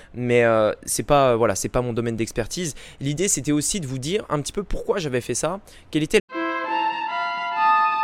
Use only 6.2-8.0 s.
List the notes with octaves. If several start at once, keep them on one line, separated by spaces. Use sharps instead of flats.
E4 C5
A5 A#5
F5 B5
A5 D#6